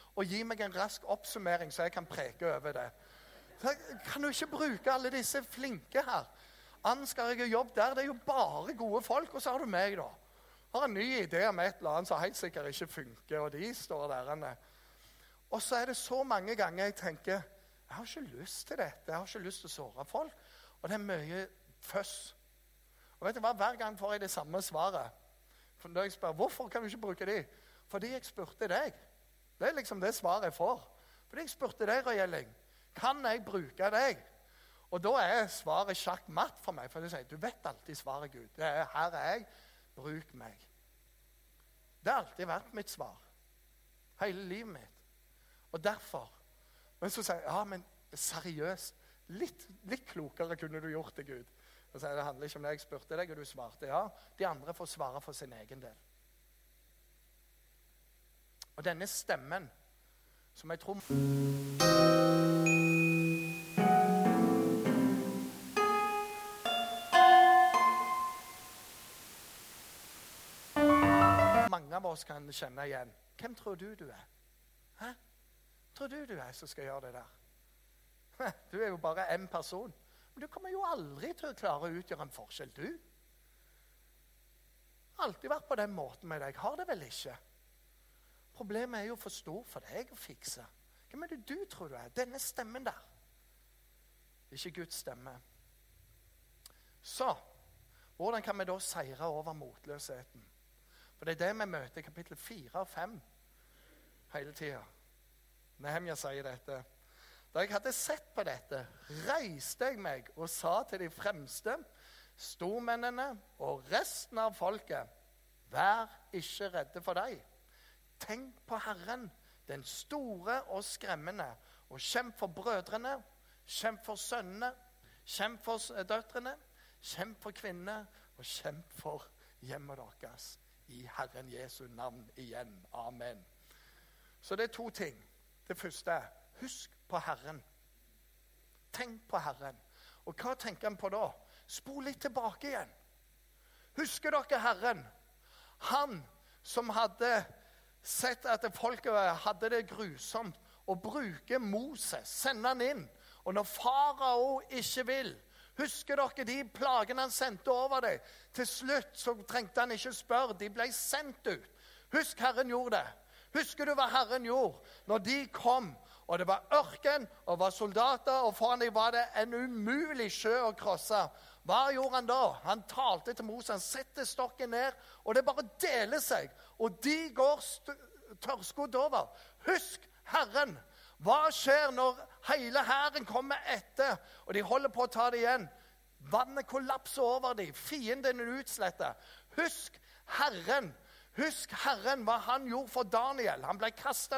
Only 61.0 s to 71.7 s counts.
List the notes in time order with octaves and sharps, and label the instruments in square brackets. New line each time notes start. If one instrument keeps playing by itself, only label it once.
[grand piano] C#3
[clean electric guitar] E3 [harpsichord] C4 F#4 G5 [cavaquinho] D#5
[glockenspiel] D#7
[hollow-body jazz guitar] F#3 G#3 F#5
E2 A#2 E3 A3 C4
B1 G3 C4
[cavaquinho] G#4
F5
F4 F#5 C6
C6
[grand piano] D4
C#6
G2
E6
E5
A#3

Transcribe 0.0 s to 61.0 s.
og gir meg en rask oppsummering, så jeg kan preke over det. Så jeg kan du ikke bruke alle disse flinke her? Ansgar jeg jobb der, det er jo bare gode folk. Og så har du meg, da. Har en ny idé om et eller annet som helt sikkert ikke funker, og de står der. Og så er det så mange ganger jeg tenker jeg har ikke lyst til dette. Jeg har ikke lyst til å såre folk. Og det er mye føss. Og vet du hva? Hver gang får jeg det samme svaret. For når jeg spør hvorfor kan du ikke bruke de? Fordi jeg spurte deg. Det er liksom det svaret jeg får. Fordi jeg spurte deg, Røyelling, Kan jeg bruke deg? Og da er svaret sjakk matt for meg. For jeg sier, du vet alltid svaret, Gud. Det er 'Her er jeg. Bruk meg'. Det har alltid vært mitt svar. Hele livet mitt. Og derfor Men så sier jeg, ja, men seriøst. Litt, litt klokere kunne du gjort det, Gud. Og sier, Det handler ikke om det jeg spurte deg, og du svarte ja. De andre får svare for sin egen del. Og denne stemmen, som jeg tror